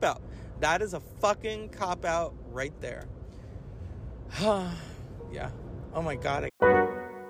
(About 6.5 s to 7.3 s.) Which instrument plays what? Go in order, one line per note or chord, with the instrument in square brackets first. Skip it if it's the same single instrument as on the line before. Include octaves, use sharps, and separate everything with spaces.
[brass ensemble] G2 F#3 B3 F#4 [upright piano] B4
[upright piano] A#4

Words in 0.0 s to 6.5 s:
out. That is a fucking cop out right there. yeah. Oh my god, I